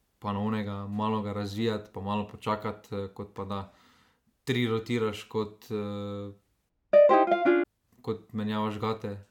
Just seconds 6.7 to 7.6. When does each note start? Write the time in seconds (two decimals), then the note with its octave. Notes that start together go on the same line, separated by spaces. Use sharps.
6.93 D5 D#5
7.09 D#4 E4 G4 C5
7.27 F4 F5
7.45 C#4 D4 F4 G#4